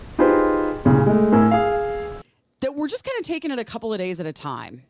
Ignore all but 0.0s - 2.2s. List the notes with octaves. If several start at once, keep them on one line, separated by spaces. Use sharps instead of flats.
D#4 F4 G4 G#4 B4 C5
C2 A#2 C#3
G#3 A3
A2 A#4 G#5 E6
G#4 F5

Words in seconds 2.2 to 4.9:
that we're just kind of taking it a couple of days at a time.